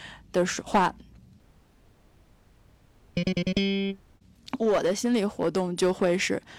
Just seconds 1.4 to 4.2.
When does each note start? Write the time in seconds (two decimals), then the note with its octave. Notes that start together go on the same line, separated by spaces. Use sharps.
3.17 F3
3.27 F#3
3.37 F3
3.47 F#3
3.57 G3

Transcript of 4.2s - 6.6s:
我的心理活动就会是，